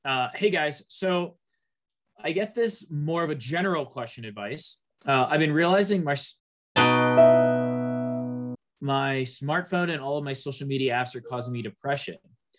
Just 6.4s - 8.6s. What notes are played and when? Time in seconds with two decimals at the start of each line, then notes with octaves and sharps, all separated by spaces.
6.76 B2 D#4 A5
7.17 E5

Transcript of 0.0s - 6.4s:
Uh, hey guys, so I get this more of a general question advice. Uh, I've been realizing my